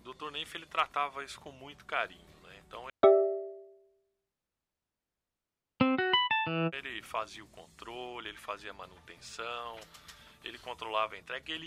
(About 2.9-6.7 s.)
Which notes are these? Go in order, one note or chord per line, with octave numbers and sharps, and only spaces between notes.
G4 D5 E5
C4
F#4
B5
A5
E3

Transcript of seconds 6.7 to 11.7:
ele fazia o controle, ele fazia a manutenção, ele controlava a entrega, ele